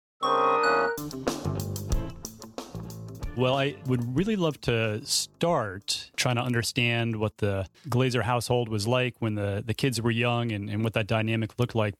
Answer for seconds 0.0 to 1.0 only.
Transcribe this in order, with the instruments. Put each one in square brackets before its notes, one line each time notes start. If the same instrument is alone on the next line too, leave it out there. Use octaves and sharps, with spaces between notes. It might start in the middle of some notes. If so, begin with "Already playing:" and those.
[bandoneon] C#3 C4 [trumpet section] G3 D4 D#6 [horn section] A#4 [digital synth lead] C#6
[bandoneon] E2 A#3 C#4 [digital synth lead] F#6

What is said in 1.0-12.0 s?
Well, I would really love to start trying to understand what the Glazer household was like when the, the kids were young and, and what that dynamic looked like.